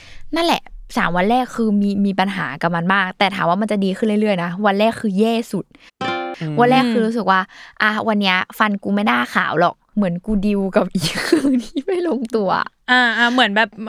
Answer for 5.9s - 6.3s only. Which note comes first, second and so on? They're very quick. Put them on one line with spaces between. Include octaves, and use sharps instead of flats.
C4 D5 F4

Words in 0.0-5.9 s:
นั่นแหละสามวันแรกคือมีมีปัญหากับมันมาก แต่ถามว่ามันจะดีขึ้นเรื่อยๆนะวันแรกคือแย่สุด